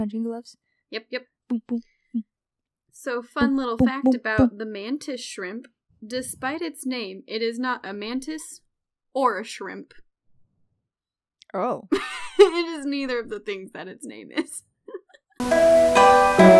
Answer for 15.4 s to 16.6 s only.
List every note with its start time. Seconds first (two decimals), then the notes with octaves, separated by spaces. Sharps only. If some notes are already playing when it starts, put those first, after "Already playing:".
Already playing: B3
15.51 E4
15.95 B4 D5 G5
16.38 F#3 E4